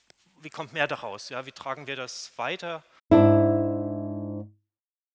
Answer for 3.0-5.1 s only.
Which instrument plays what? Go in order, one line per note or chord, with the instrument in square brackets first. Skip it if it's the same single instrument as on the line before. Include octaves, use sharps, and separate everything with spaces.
[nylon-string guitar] G#2 D4 E4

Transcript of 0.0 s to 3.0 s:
wie kommt mehr daraus? Ja, wie tragen wir das weiter?